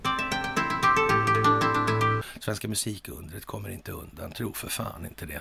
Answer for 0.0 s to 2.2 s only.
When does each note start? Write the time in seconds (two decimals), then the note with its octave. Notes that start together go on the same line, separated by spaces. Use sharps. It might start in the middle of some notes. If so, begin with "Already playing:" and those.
0.05 C4 D5
0.19 E5
0.31 C3 G5
0.44 G5
0.56 C4 E4
0.70 E4
0.83 C4 G4
0.96 A4
1.09 A2 G4
1.27 G4
1.35 A2
1.44 D4
1.61 C4 E4
1.74 D4
1.87 A2 E4
2.01 G4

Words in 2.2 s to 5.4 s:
Svenska musikundret kommer inte undan. Tro för fan inte det.